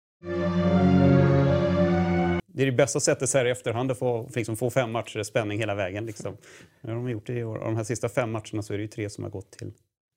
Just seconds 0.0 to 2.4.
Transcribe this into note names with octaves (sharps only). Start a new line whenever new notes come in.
F#2 F3 D5
F#2 C#3 F#3 F5
F2 C#3 F3 C#5
F#2 F3 D5
F2 F3 F#5